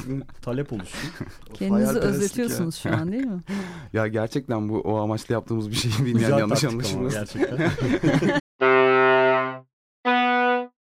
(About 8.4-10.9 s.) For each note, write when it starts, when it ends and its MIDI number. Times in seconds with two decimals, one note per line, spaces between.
8.62 9.54 48
10.06 10.59 59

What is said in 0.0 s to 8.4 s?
Talep oluşsun. Kendinizi özletiyorsunuz şu an değil mi? ya gerçekten bu o amaçla yaptığımız bir şey değil yani yanlış anlaşılmasın. gerçekten.